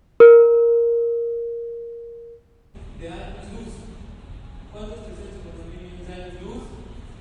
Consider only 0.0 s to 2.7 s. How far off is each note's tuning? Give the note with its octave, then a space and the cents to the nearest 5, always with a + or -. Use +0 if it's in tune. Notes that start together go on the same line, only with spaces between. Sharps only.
A#4 +5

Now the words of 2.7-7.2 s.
de años luz. ¿Cuántos 350 mil millones de años luz?